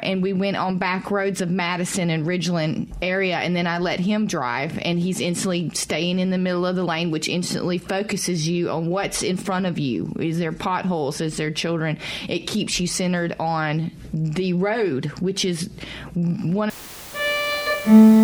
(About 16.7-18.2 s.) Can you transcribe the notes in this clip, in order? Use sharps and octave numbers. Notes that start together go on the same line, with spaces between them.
D5
A3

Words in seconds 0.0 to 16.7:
and we went on back roads of Madison and Ridgeland area, and then I let him drive, and he's instantly staying in the middle of the lane, which instantly focuses you on what's in front of you. Is there potholes? Is there children? It keeps you centered on the road, which is one